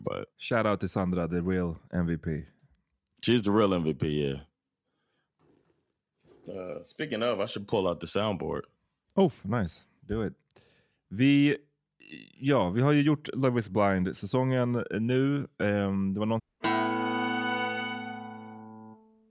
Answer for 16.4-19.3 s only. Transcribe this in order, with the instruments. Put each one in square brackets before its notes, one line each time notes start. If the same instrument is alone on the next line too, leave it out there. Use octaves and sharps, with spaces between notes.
[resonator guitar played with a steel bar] A2 [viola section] B3 F#5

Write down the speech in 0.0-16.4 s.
by it. Shout out till Sandra, the real MVP. She's the real MVP, yeah. Uh, speaking of, I should pull out the soundboard. Oh, nice. Do it. Vi, ja, vi har ju gjort Love is blind-säsongen nu. Ehm, det var någon